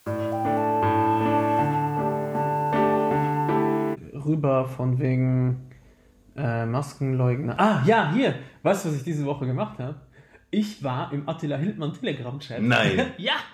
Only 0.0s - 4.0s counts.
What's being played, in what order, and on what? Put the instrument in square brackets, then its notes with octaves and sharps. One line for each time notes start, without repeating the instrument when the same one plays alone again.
[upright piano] A2 [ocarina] D5
[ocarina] G5
[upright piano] A3 D4
[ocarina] A5
[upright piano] A2
A3
D4
D3
A3 D4 G4
[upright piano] D3 [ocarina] A5
[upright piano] A3 D4 G4
D3
A3 E4 G4